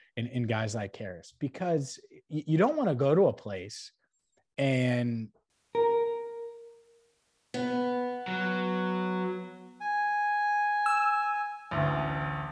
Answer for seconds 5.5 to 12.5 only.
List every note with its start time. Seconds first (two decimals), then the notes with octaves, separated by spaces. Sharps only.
5.75 A#4
7.54 B3
8.28 F#3
9.81 G#5
10.86 E6
11.71 A1 D2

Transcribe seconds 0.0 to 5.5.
and, and guys like Karras because you don't want to go to a place and